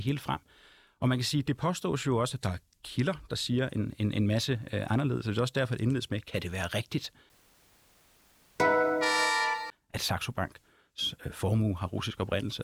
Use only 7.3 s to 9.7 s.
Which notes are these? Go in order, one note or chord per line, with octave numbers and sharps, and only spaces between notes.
D#4 B4 E5 F#5
A#4 A5 B5 D6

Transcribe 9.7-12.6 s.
at Saxo Bank øh, formue har russisk oprindelse?